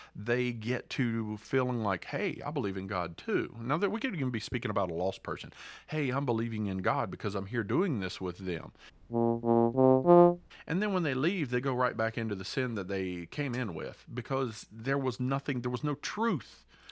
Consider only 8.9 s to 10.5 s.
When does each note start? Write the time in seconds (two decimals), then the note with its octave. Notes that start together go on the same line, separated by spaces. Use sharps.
9.12 A#2
9.44 A#2
9.75 C3
10.06 F3